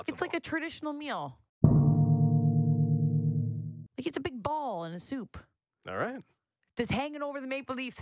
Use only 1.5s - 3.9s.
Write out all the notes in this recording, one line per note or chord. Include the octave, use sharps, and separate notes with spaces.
A2 D3 D#3 A#3